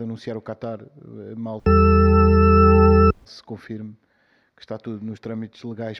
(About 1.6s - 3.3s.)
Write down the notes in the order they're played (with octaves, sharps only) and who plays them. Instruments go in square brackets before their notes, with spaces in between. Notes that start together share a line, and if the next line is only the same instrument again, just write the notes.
[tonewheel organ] E2 G3 A4 E6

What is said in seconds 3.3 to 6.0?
se confirme que está tudo nos trâmites legais